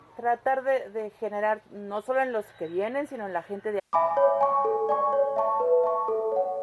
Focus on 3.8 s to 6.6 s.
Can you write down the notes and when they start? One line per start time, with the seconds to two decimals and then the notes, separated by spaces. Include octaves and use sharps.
3.93 E5 G#5 B5 D6
4.17 C#5
4.41 G#5 C#6
4.65 A4
4.89 D5 G#5 C#6
5.13 C#5
5.36 E5 A5 C#6
5.60 B4
5.84 E5 A5 C#6
6.08 A4
6.32 C#5 F#5